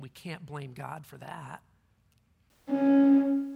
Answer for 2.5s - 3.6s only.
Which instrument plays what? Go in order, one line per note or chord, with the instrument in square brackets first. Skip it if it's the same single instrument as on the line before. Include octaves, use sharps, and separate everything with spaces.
[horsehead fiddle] C#4